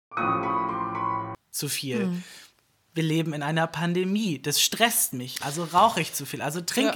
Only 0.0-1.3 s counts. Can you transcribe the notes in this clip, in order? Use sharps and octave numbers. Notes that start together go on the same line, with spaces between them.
D6
A1 A2 F3 C#6 D#6
B5 C#6
C6 D6
B5 C#6